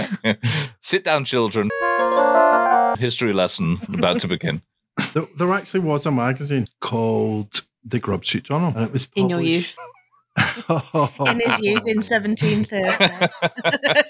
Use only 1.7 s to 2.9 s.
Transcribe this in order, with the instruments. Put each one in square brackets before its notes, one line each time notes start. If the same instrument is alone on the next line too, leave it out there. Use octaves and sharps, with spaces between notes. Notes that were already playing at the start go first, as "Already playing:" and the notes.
Already playing: [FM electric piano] A#4 [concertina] C#5
[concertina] F4
[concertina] A#3 [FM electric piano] C5
[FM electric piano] C5
[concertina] D4 [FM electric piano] C#5
[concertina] F4 [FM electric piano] E5
[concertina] A#3 [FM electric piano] F5
[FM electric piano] G5
[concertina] A#3 [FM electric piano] F#5